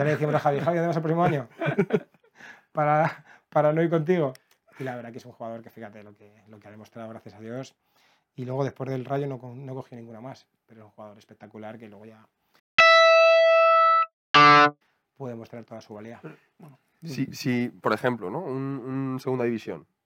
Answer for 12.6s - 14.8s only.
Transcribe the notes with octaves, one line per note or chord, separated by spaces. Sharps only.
E5
D3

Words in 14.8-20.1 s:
puede mostrar toda su valía. Si, si, por ejemplo, ¿no? un, un segunda división